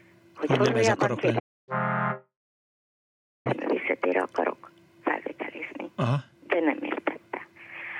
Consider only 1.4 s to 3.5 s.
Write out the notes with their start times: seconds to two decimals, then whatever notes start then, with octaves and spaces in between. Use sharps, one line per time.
1.70 C3 F3 G#3